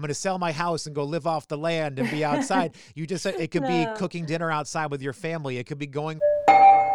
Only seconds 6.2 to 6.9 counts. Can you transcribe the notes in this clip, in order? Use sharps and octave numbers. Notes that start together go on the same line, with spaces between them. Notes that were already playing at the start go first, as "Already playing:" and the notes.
Already playing: D5
G5